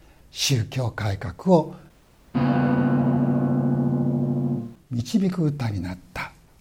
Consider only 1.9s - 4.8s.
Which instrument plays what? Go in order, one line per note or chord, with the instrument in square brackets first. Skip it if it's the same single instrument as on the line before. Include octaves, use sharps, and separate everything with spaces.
[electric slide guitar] A#2 C#3 G3 B3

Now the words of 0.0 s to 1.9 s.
宗教改革を